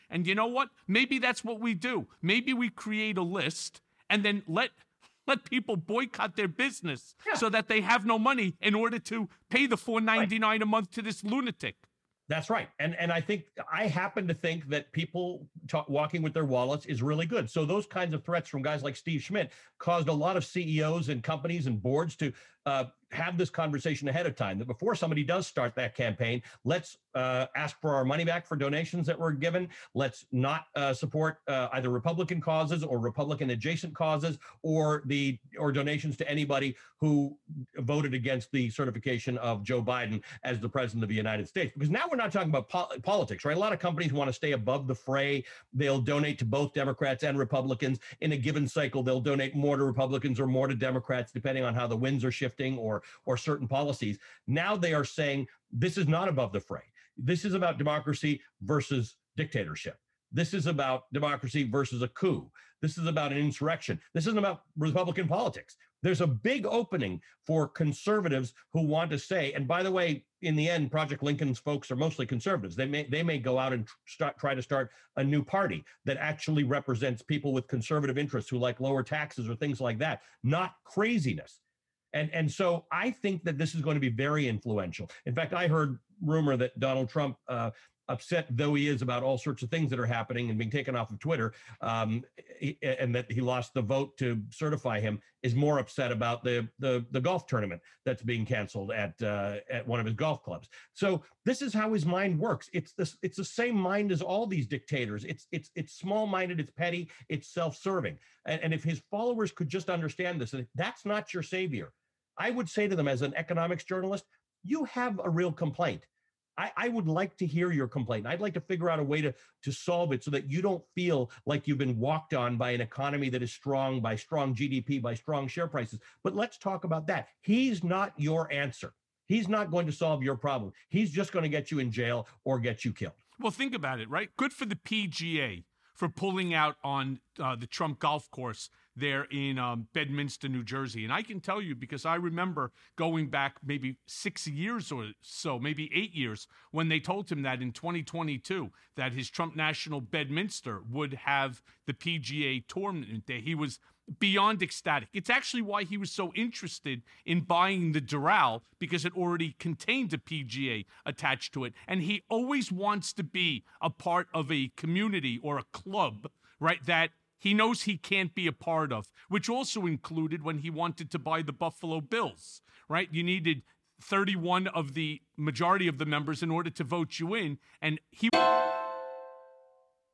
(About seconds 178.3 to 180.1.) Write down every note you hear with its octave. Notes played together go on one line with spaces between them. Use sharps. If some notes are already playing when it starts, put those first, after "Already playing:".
C5 E5 F#5 A5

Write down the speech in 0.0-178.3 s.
And you know what? Maybe that's what we do. Maybe we create a list and then let let people boycott their business so that they have no money in order to pay the 4.99 a month to this lunatic. That's right, and and I think I happen to think that people ta- walking with their wallets is really good. So those kinds of threats from guys like Steve Schmidt caused a lot of CEOs and companies and boards to uh, have this conversation ahead of time. That before somebody does start that campaign, let's uh, ask for our money back for donations that were given. Let's not uh, support uh, either Republican causes or Republican adjacent causes, or the or donations to anybody who voted against the certification of Joe Biden as the president of the United States. Because now we're not talking about pol- politics, right? A lot of companies want to stay above the fray. They'll donate to both Democrats and Republicans in a given cycle. They'll donate more to Republicans or more to Democrats, depending on how the winds are shifting or or certain policies. Now they are saying this is not above the fray. This is about democracy versus dictatorship. This is about democracy versus a coup. This is about an insurrection. This isn't about Republican politics. There's a big opening for conservatives who want to say, and by the way, in the end, Project Lincoln's folks are mostly conservatives. They may they may go out and start try to start a new party that actually represents people with conservative interests who like lower taxes or things like that, not craziness. And and so I think that this is going to be very influential. In fact, I heard rumor that Donald Trump, uh, upset though he is about all sorts of things that are happening and being taken off of Twitter, um, he- and that he lost the vote to certify him, is more upset about the the, the golf tournament that's being canceled at uh, at one of his golf clubs. So this is how his mind works. It's this it's the same mind as all these dictators. It's it's it's small minded. It's petty. It's self serving. And, and if his followers could just understand this, that that's not your savior. I would say to them as an economics journalist, you have a real complaint. I, I would like to hear your complaint. I'd like to figure out a way to, to solve it so that you don't feel like you've been walked on by an economy that is strong, by strong GDP, by strong share prices. But let's talk about that. He's not your answer. He's not going to solve your problem. He's just going to get you in jail or get you killed. Well, think about it, right? Good for the PGA for pulling out on uh, the Trump golf course there in um, Bedminster, New Jersey. And I can tell you because I remember going back maybe six years or so, maybe eight years, when they told him that in 2022 that his Trump National Bedminster would have the PGA tournament there. He was beyond ecstatic. It's actually why he was so interested in buying the Doral because it already contained a PGA attached to it. And he always wants to be a part of a community or a club, right? That he knows he can't be a part of, which also included when he wanted to buy the Buffalo Bills, right? You needed 31 of the majority of the members in order to vote you in, and he